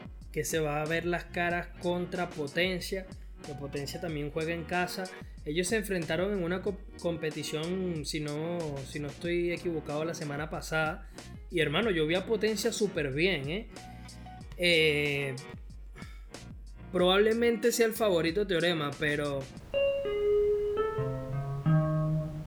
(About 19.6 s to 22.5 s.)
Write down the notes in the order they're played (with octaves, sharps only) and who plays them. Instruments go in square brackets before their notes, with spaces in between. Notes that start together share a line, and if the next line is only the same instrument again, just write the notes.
[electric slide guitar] C#5
G#4
A4
C3
C#3
D#3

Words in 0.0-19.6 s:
que se va a ver las caras contra Potencia. Que Potencia también juega en casa. Ellos se enfrentaron en una competición, si no, si no estoy equivocado, la semana pasada. Y hermano, yo vi a Potencia súper bien, ¿eh? ¿eh? Probablemente sea el favorito Teorema, pero